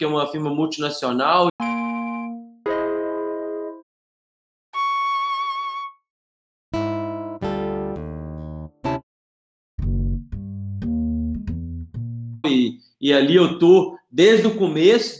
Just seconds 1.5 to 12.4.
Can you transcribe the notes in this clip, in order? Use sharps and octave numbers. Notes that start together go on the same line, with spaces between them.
A#3 G#5 C6 D7
E4 G#4 C5 D#5
C#6
G#2 E4
D2 G3 F4 A4
D#2
D2 C3 C#4 E4 A5
F#1 D#3
G2
D#2
G#3
E2
A#2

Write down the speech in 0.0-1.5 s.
é uma firma multinacional